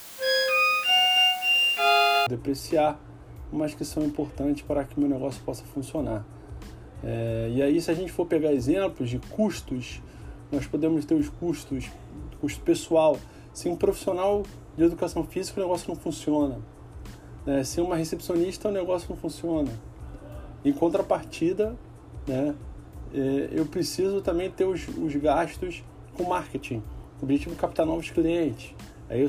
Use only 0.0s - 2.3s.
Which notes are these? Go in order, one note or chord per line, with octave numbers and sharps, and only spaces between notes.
C5 G#6
D#6
F#5 F7
F7
G#4 F5